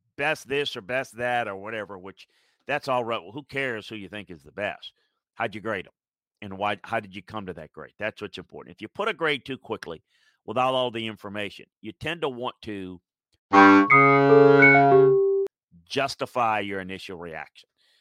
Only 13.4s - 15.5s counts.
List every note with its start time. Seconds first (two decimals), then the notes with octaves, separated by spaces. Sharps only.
13.53 G2 C#6
13.90 C#3 D#6 C7 C#7
14.29 A4
14.59 F#6 C#7
14.74 F5
14.92 G4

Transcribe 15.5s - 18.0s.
justify your initial reaction.